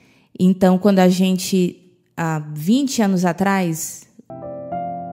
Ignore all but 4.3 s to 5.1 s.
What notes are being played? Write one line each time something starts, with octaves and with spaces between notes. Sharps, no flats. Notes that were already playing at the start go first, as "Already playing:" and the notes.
Already playing: C3 F3 C4 E4 E5 G5
C4 D5
F3 F5